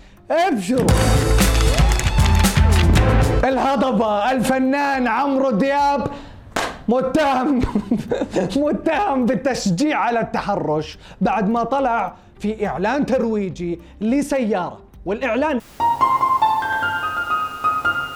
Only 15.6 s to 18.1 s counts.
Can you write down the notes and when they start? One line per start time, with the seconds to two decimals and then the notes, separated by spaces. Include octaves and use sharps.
15.80 A#5
16.01 C6
16.21 C6
16.42 A5
16.62 G6
16.72 G6
16.82 F6
17.03 D#6
17.17 F6
17.30 D#6
17.64 D#6
17.85 F6